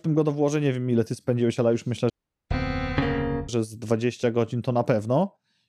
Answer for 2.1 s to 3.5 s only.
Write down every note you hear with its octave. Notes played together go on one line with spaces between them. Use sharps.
D1 F2 B3 C4
C#3 A#3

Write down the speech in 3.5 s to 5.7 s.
że z 20 godzin to na pewno.